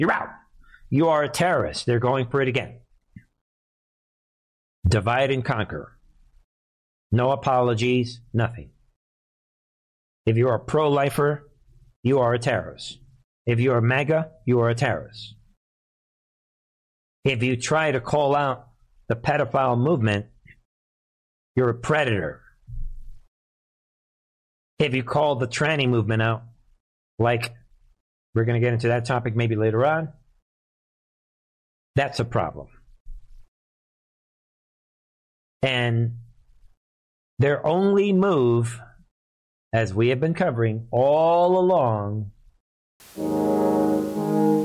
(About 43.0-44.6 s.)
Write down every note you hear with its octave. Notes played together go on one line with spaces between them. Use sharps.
D#2 G#2 F#3 G#3 D#4
D#3 G#3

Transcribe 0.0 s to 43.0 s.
You're out. You are a terrorist. They're going for it again. Divide and conquer. No apologies, nothing. If you're a pro lifer, you are a terrorist. If you're a MAGA, you are a terrorist. If you try to call out the pedophile movement, you're a predator. If you call the tranny movement out, like we're going to get into that topic maybe later on, that's a problem. And their only move, as we have been covering all along,